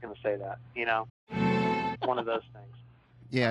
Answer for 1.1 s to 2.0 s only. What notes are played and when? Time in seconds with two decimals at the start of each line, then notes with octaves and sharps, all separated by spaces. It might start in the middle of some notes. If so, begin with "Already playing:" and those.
1.32 E2 C3 F#3 A3 C4 A4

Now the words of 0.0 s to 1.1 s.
going to say that." You know,